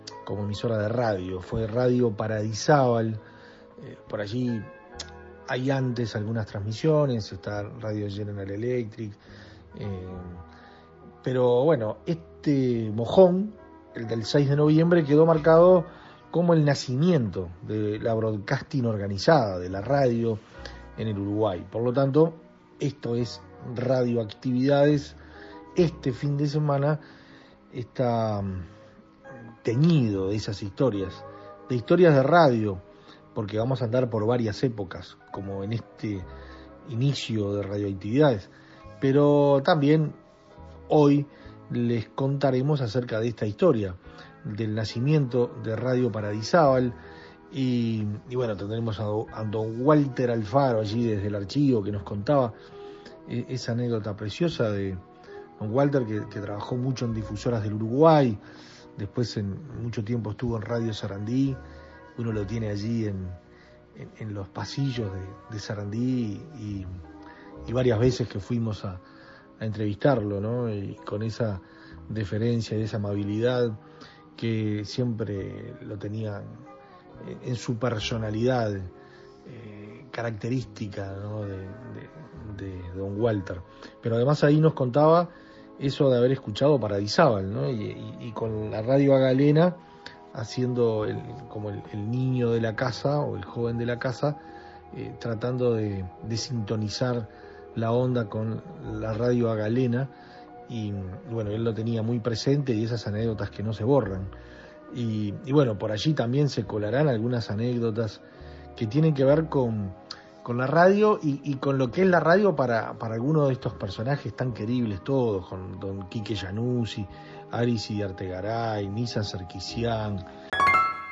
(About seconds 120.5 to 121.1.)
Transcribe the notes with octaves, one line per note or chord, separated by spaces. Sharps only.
G#6
C#6
C7
E6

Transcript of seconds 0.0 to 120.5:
como emisora de radio. Fue Radio Paradisábal, eh, por allí hay antes algunas transmisiones, está Radio General Electric, pero bueno, este mojón, el del 6 de noviembre, quedó marcado como el nacimiento de la broadcasting organizada, de la radio en el Uruguay. Por lo tanto, esto es radioactividades. Este fin de semana está mm, teñido de esas historias, de historias de radio, porque vamos a andar por varias épocas, como en este inicio de radioactividades. Pero también hoy les contaremos acerca de esta historia, del nacimiento de Radio Paradisábal, y, bueno, tendremos a, don Walter Alfaro allí desde el archivo que nos contaba eh, esa anécdota preciosa de don Walter que, trabajó mucho en difusoras del Uruguay, después en mucho tiempo estuvo en Radio Sarandí, uno lo tiene allí en, en, los pasillos de, Sarandí y, varias veces que fuimos a, a entrevistarlo, ¿no? Y con esa deferencia y esa amabilidad que siempre lo tenían en su personalidad eh, característica de, Don Walter. Pero además ahí nos contaba eso de haber escuchado Paradisábal, ¿no? y, con la radio Galena haciendo el, como el, niño de la casa o el joven de la casa, eh, tratando de, sintonizar la onda con la radio Agalena y bueno, él lo tenía muy presente y esas anécdotas que no se borran. Y, bueno, por allí también se colarán algunas anécdotas que tienen que ver con, la radio y, con lo que es la radio para, para algunos de estos personajes tan queribles todos, con don Quique Januzzi, Arisi Artegaray, Nisa Sarkisian,